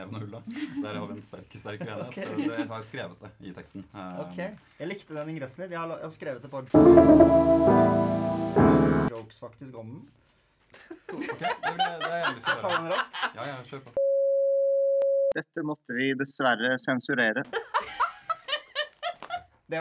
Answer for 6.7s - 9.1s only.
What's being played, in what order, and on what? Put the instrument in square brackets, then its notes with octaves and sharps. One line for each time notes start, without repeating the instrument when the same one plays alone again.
[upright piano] D#2 C#3 E3 A3 [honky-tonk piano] D#4
[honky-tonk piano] F4
E4
D#4
E4
[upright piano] A2 E3 G3 B3
D2 C3 E3 G#3 B3